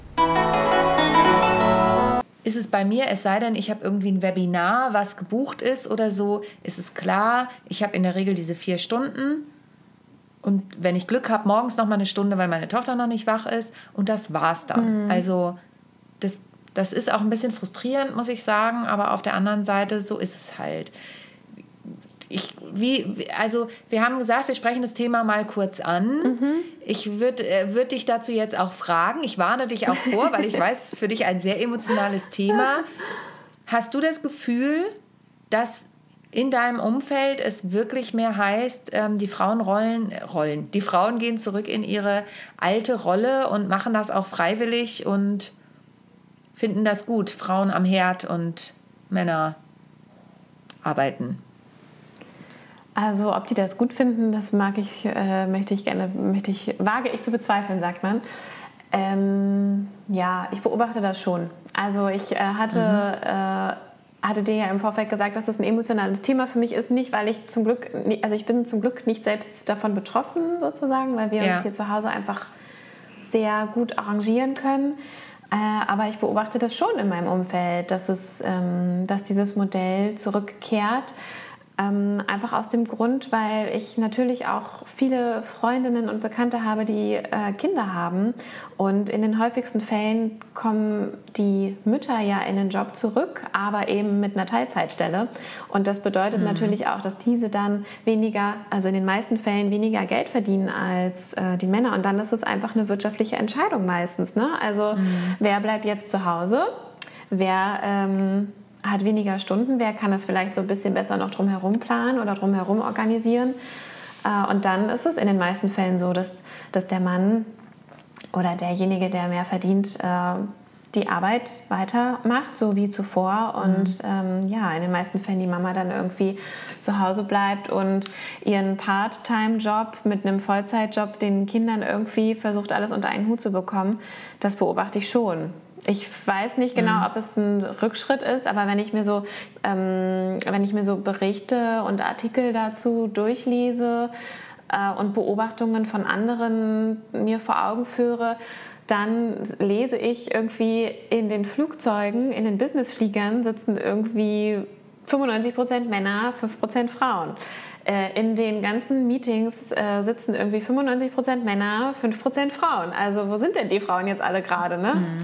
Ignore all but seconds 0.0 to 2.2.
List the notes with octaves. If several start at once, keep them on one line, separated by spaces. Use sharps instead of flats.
E3 E4
A3 F#4
C#4 G#4
E4
E3 F#4
E3
D#4
A3
E4
F#3 F#4
A2 A4
F#3 E5
A2
B3